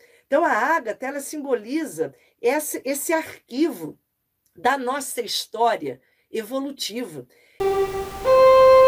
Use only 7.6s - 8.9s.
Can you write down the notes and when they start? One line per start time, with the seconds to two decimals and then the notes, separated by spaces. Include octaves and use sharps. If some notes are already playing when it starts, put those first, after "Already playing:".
Already playing: G4
8.25 C5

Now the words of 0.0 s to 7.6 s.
Então a ágata ela simboliza esse, esse arquivo da nossa história evolutiva.